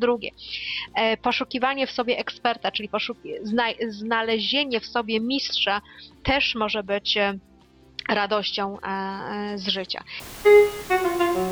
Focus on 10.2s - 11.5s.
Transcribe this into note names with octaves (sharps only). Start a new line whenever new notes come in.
G#4
F#4
F4
F4
F#3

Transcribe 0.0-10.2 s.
Drugie, e, poszukiwanie w sobie eksperta, czyli poszuki- zna- znalezienie w sobie mistrza też może być e, radością e, e, z życia.